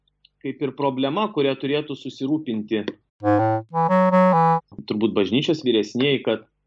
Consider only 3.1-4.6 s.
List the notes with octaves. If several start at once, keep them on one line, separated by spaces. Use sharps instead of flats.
G#2
A2
E3
F#3
F#3
E3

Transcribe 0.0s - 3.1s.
kaip ir problema, kurią turėtų susirūpinti